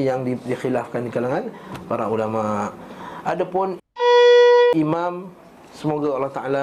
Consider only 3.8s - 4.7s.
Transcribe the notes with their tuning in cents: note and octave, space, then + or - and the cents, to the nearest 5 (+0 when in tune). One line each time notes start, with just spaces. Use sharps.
B4 -35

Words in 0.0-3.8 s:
yang di, dikhilafkan di kalangan para ulama. Adapun